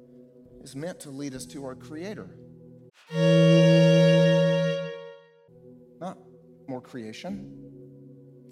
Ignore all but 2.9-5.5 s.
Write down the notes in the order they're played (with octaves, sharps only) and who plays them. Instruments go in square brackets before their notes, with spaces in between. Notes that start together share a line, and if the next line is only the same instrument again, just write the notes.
[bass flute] E3 [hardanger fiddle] A#4 C#5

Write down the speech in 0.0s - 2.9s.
is meant to lead us to our Creator,